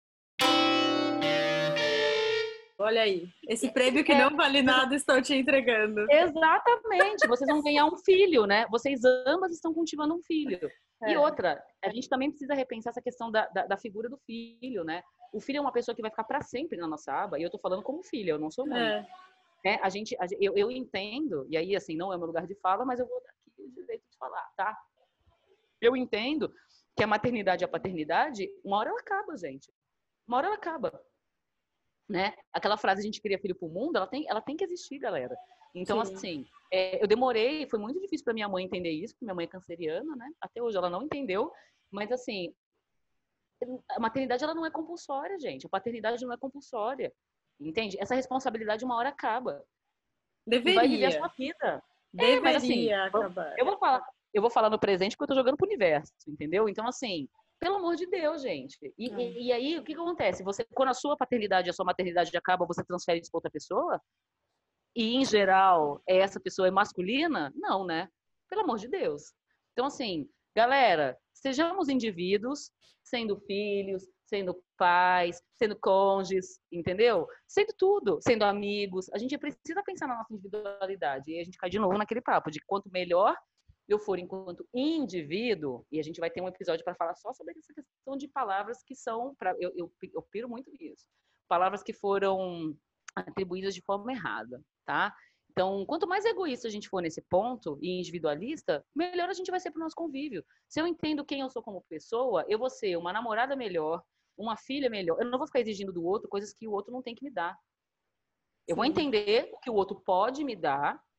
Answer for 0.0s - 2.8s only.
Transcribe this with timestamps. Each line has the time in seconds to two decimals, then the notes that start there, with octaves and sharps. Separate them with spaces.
0.41 B2 C4 D4 E4 F#4
1.23 D#3 D5
1.77 A4 A#4 A5